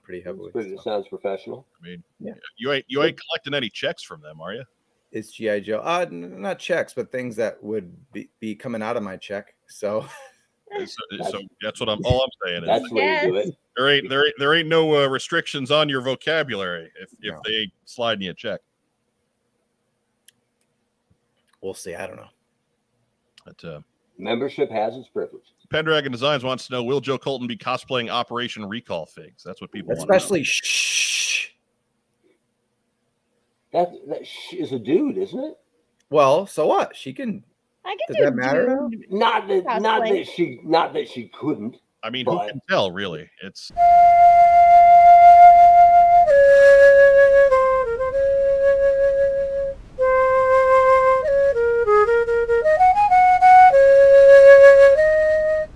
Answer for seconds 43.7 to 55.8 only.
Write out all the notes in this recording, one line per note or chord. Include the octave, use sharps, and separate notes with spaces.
F5
D#5
C#5
C5
A#4
C5
C#5
C5
D#5
C#5
A#4
G#4
A#4
A#4
A#4
D#5
F#5
G#5
F#5
F#5
C#5
D#5